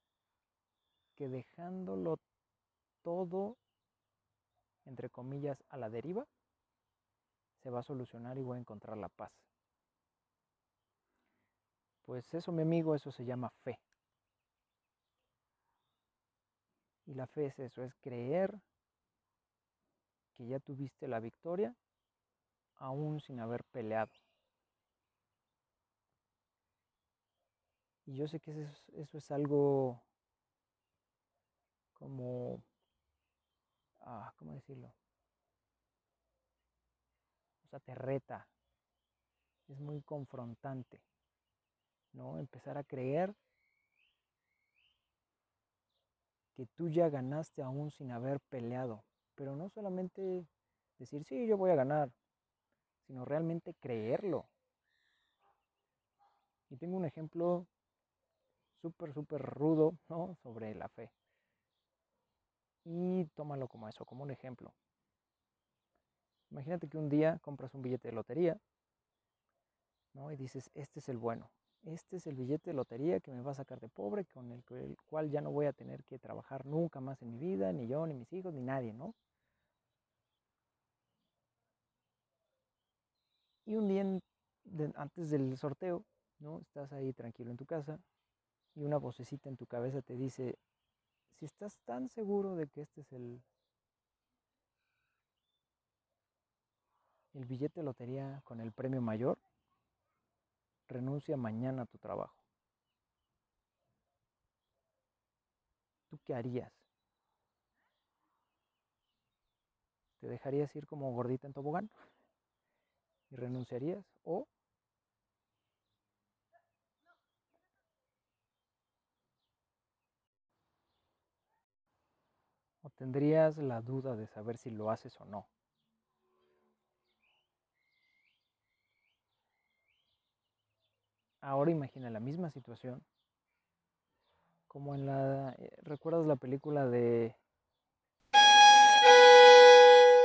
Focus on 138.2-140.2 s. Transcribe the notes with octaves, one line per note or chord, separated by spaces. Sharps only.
G#5
B4 G#5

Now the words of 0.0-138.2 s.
que dejándolo todo entre comillas, a la deriva, se va a solucionar y voy a encontrar la paz. Pues eso, mi amigo, eso se llama fe. Y la fe es eso, es creer que ya tuviste la victoria aún sin haber peleado. Y yo sé que eso, eso es algo como ah, ¿cómo decirlo? O sea, te reta, es muy confrontante, ¿no? Empezar a creer que tú ya ganaste aún sin haber peleado, pero no solamente decir, sí, yo voy a ganar, sino realmente creerlo. Y tengo un ejemplo súper, súper rudo, ¿no? Sobre la fe. Y tómalo como eso, como un ejemplo. Imagínate que un día compras un billete de lotería, ¿no? Y dices, este es el bueno, este es el billete de lotería que me va a sacar de pobre, con el, cual ya no voy a tener que trabajar nunca más en mi vida, ni yo, ni mis hijos, ni nadie, ¿no? Y un día antes del sorteo, ¿no? Estás ahí tranquilo en tu casa y una vocecita en tu cabeza te dice, si estás tan seguro de que este es el, el billete lotería con el premio mayor, renuncia mañana a tu trabajo. ¿Tú qué harías? ¿Te dejarías ir como gordita en tobogán? ¿Y renunciarías? ¿O ¿O tendrías la duda de saber si lo haces o no? Ahora imagina la misma situación, como en la... Eh, ¿Recuerdas la película de